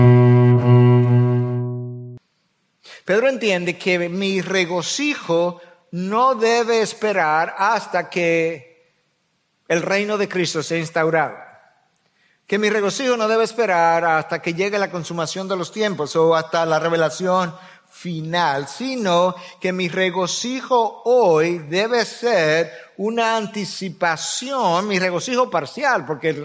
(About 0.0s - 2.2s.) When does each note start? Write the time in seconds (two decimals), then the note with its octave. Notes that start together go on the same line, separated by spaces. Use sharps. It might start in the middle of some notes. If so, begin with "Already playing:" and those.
Already playing: B2
0.59 B2
1.07 B2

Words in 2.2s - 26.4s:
Pedro entiende que mi regocijo no debe esperar hasta que el reino de Cristo sea instaurado. Que mi regocijo no debe esperar hasta que llegue la consumación de los tiempos o hasta la revelación final, sino que mi regocijo hoy debe ser una anticipación, mi regocijo parcial, porque el